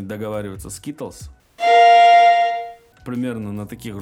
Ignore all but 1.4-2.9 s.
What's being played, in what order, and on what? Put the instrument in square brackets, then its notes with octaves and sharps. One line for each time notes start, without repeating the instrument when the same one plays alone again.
[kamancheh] A#4 F5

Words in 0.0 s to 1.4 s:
договаривается Skittles